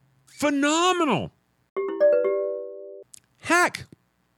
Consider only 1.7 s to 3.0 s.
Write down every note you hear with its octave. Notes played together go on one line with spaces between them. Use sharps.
G4
E4
D5
B4
G4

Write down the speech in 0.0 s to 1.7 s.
phenomenal.